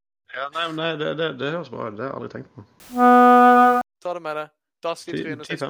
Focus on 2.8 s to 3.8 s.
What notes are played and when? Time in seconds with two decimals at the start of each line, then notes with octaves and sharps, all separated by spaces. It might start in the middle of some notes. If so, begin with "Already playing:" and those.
2.92 B3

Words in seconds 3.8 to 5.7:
Ta det med deg. Da i du trynet og si 10-5.